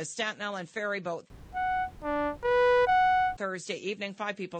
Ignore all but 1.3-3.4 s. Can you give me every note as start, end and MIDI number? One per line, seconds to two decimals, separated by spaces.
1.55 1.84 78
2.03 2.31 62
2.43 2.83 71
2.87 3.31 78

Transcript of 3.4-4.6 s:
Thursday evening. Five people